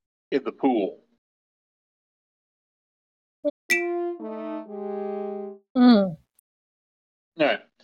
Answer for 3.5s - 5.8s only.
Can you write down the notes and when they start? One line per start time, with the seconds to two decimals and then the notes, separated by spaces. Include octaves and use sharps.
3.70 F4 B6 D7 E7
4.19 A3 D#4
4.68 G#3 G4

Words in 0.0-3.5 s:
in the pool. Hmm.